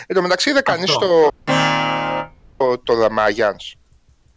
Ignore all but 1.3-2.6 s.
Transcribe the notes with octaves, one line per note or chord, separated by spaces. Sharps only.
A#2 D#3 C4